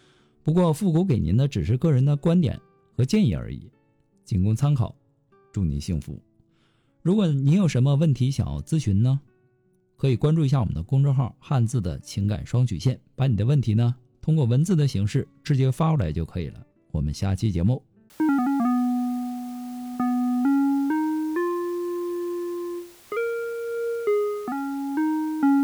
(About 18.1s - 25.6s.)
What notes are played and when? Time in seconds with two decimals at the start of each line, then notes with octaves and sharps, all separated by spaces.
18.20 D#4
18.29 C#4
18.38 B3
18.46 C#4
18.60 A#3
18.65 B3
20.00 B3
20.45 C#4
20.90 D#4
21.36 F4
23.12 G#4
23.17 A#4
24.07 G#4
24.48 B3
24.52 C#4
24.97 D#4
25.43 C#4